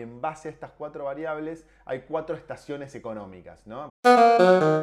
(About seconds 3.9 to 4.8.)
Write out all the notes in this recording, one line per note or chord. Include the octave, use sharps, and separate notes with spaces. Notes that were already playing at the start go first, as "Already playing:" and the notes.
B3
A#3
F#3
D#3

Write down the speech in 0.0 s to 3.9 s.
Y en base a estas cuatro variables hay cuatro estaciones económicas, ¿no?